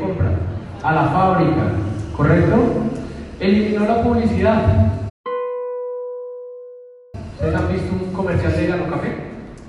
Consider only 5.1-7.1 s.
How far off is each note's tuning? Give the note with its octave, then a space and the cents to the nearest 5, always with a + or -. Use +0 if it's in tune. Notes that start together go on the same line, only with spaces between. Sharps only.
B4 +0 C6 -5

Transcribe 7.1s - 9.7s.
¿Ustedes han visto un comercial de Gano Café?